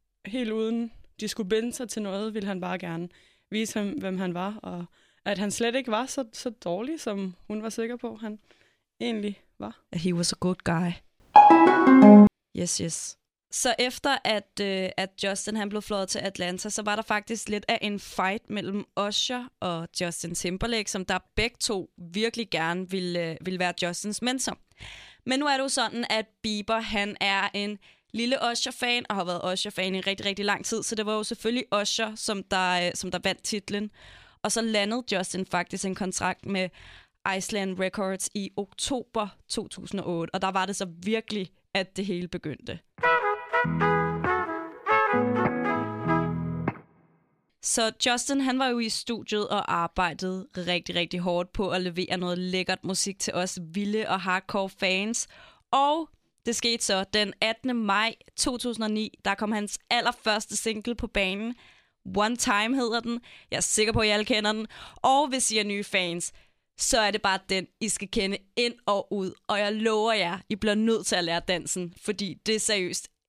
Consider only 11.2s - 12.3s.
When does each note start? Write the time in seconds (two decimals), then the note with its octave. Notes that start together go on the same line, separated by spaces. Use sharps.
11.36 G#5
11.50 E4
11.67 F#4
11.87 C4
12.02 G#3